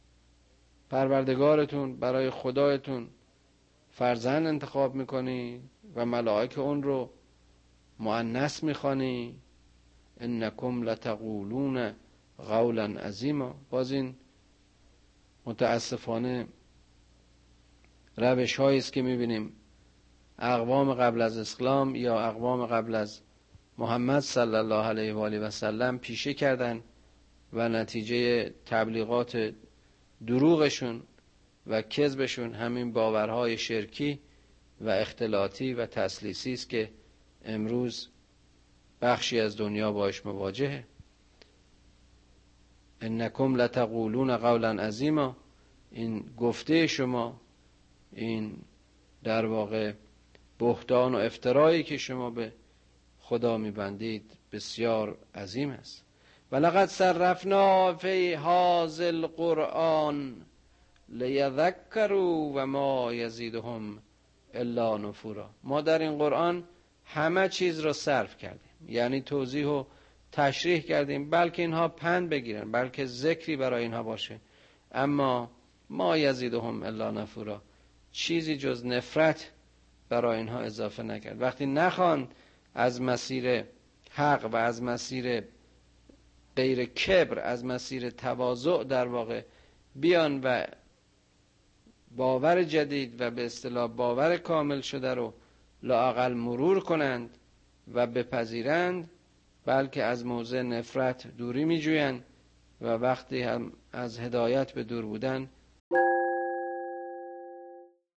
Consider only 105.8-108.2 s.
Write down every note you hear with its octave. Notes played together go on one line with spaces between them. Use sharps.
F4 C5 G5 G#6